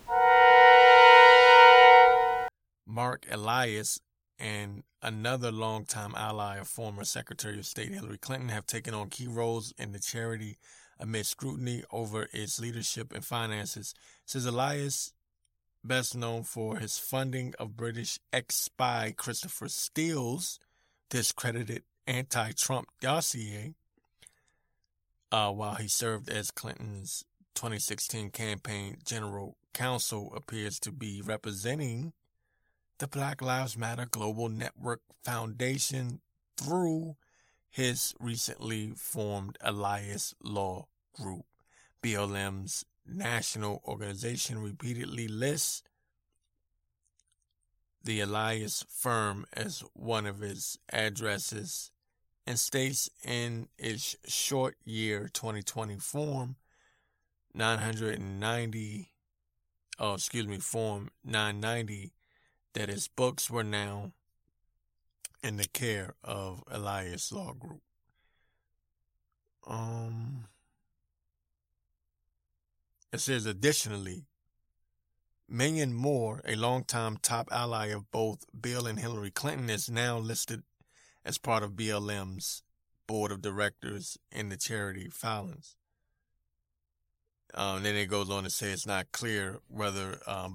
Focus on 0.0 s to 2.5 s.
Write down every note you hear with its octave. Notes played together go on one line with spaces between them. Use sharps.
A#4 B4 F#5 A#5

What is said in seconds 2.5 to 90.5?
Marc Elias and another longtime ally of former Secretary of State Hillary Clinton have taken on key roles in the charity amid scrutiny over its leadership and finances. Says Elias, best known for his funding of British ex-spy Christopher Steele's discredited anti-Trump dossier, uh, while he served as Clinton's 2016 campaign general counsel, appears to be representing the Black Lives Matter Global Network Foundation through his recently formed Elias Law Group. BLM's national organization repeatedly lists the Elias firm as one of its addresses and states in its short year 2020 form 990 oh excuse me form 990 that its books were now in the care of Elias Law Group. Um it says additionally Minyon Moore, a longtime top ally of both Bill and Hillary Clinton, is now listed as part of BLM's board of directors in the charity filings. Um, then it goes on to say it's not clear whether um,